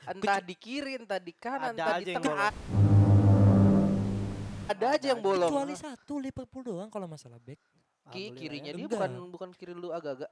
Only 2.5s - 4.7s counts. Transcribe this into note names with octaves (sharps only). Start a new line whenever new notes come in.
G#1 G2